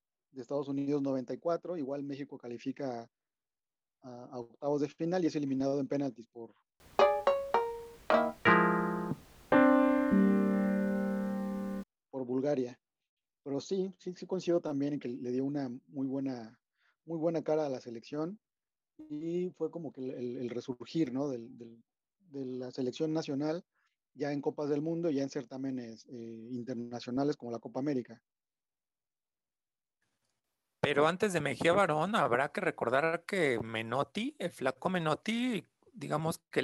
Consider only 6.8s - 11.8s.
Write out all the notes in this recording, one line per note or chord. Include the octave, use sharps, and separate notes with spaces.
G#4 D5
C#5
A#4
D#3 A#3 E4
F3 G#3 E4 A#4
C4 D4
G3 A#3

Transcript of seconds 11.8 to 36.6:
por Bulgaria. Pero sí, sí, sí coincido también en que le dio una muy buena, muy buena cara a la selección y fue como que el, el resurgir ¿no? del, del, de la selección nacional ya en Copas del Mundo, ya en certámenes eh, internacionales como la Copa América. Pero antes de Mejía Barón, habrá que recordar que Menotti, el flaco Menotti, digamos que